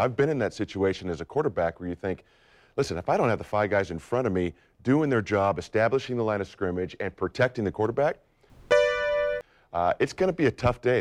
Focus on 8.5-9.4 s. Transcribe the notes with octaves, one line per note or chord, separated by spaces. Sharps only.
B4 D5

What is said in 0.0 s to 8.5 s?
I've been in that situation as a quarterback where you think, listen, if I don't have the five guys in front of me doing their job, establishing the line of scrimmage, and protecting the quarterback,